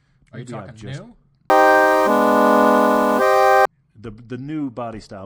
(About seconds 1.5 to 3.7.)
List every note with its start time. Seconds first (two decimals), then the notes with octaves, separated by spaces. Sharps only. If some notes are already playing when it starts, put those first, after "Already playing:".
Already playing: D#4 G4 C5 D#5 G5
2.06 G#3 B3 D4
3.18 G4 C5 D#5 G5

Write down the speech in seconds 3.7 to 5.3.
The the new body style.